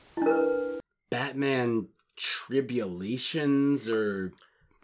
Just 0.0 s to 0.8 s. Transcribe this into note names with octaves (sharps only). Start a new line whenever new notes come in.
D4 E4 A#4 B4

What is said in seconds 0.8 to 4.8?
Batman Tribulations or